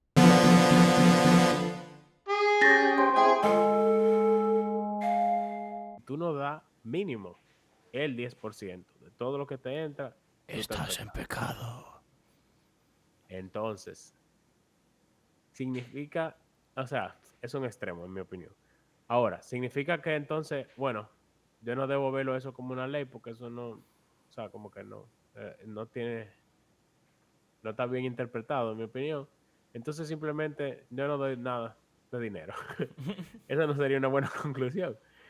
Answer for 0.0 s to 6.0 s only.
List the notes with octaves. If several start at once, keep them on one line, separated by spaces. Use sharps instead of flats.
D3 F3 B3
G#4
C#4 G4 A4 C#5 G5 A6 A#6
C5 G#5
C4 E4 G#4 G5 G#5
G#3 A4
F5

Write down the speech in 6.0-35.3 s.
tú no das mínimo el 10% de todo lo que te entra. Estás en pecado. Entonces, significa, o sea, es un extremo en mi opinión. Ahora, significa que entonces, bueno, yo no debo verlo eso como una ley porque eso no, o sea, como que no, eh, no tiene, no está bien interpretado en mi opinión. Entonces simplemente yo no doy nada de dinero. Esa no sería una buena conclusión.